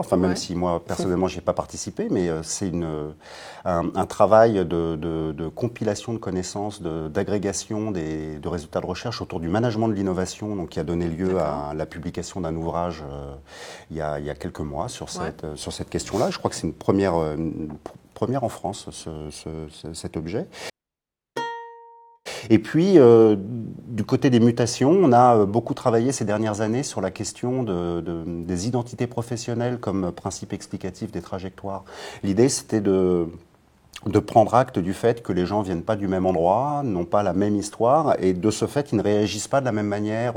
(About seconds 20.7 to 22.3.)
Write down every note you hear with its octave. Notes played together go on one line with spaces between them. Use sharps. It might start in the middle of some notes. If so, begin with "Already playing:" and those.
A#4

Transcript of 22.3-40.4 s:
Et puis, euh, du côté des mutations, on a euh, beaucoup travaillé ces dernières années sur la question de, des identités professionnelles comme principe explicatif des trajectoires. L'idée, c'était de de prendre acte du fait que les gens viennent pas du même endroit, n'ont pas la même histoire, et de ce fait, ils ne réagissent pas de la même manière